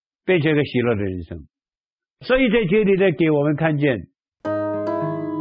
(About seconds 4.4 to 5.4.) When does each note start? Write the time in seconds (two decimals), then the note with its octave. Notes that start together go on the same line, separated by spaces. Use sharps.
4.45 G#2 D#4
4.73 G#3
4.87 E4
5.00 D#3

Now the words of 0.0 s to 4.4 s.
变成一个喜乐的人生。所以在这里呢，给我们看见